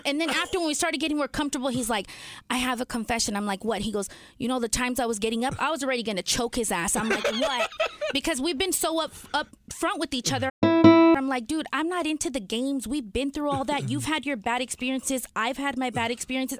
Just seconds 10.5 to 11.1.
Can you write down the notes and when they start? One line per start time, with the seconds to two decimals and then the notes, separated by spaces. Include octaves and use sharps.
10.63 E4
10.84 E4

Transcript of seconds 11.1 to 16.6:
I'm like, dude, I'm not into the games. We've been through all that. You've had your bad experiences. I've had my bad experiences.